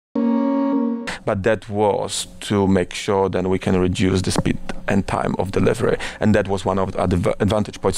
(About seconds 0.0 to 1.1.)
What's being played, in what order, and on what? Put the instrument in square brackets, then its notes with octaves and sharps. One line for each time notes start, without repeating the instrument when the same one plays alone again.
[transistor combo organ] A#3 C#4